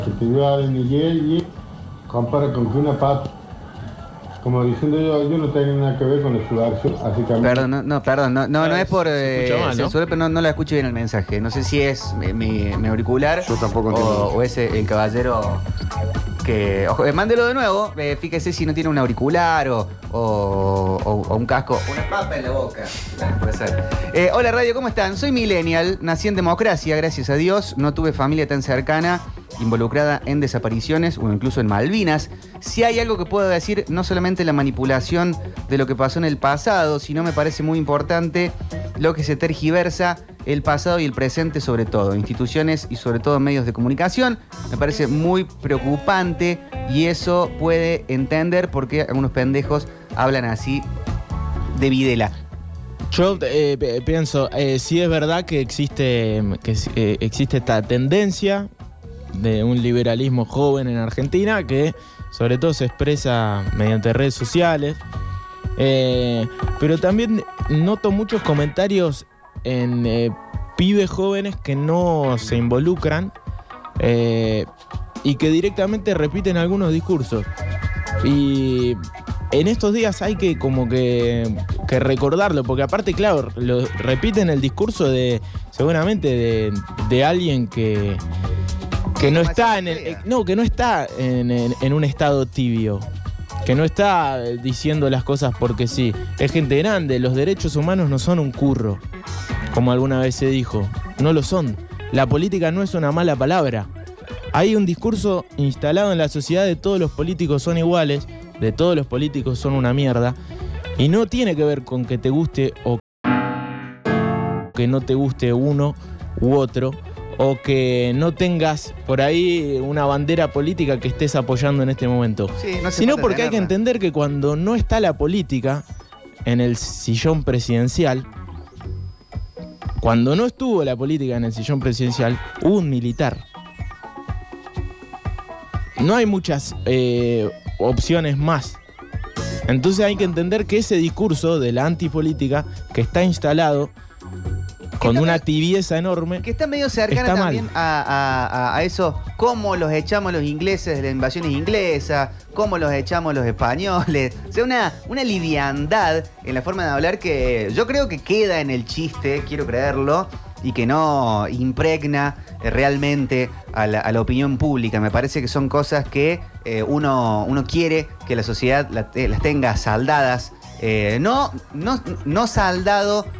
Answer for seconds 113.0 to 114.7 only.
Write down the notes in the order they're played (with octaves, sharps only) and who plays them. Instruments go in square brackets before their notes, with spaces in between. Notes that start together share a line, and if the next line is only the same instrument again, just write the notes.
[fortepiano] C2 G2 B2
[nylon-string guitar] F2 A2 C#3 [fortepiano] A3